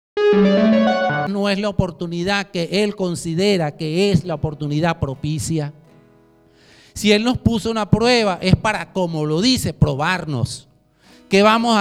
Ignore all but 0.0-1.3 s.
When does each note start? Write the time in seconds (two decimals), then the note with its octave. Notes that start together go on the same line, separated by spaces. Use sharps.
0.17 G#4
0.33 G3
0.45 D5
0.57 A3
0.73 C#5
0.87 F#5
1.09 D3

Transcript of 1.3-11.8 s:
no es la oportunidad que Él considera que es la oportunidad propicia. Si Él nos puso una prueba es para, como lo dice, probarnos. ¿Qué vamos a